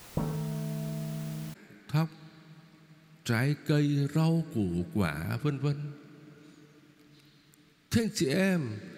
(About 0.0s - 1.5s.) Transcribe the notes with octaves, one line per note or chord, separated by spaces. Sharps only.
D#3 A3